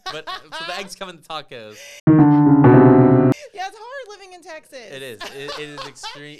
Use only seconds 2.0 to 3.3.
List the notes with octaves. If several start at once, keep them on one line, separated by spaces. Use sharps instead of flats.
D#3
D3
C#3
B2
C3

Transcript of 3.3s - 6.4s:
yeah, it's hard living in Texas. It is. It, it is extreme.